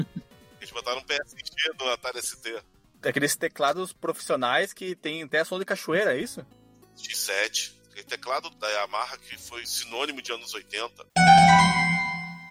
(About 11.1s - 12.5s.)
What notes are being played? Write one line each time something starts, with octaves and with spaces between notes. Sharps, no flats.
F#5
G5
F#5
B5
C6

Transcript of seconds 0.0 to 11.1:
Eles botaram um PSG no Atari ST. Aqueles teclados profissionais que tem até som de cachoeira, é isso? X7. Aquele teclado da Yamaha que foi sinônimo de anos 80.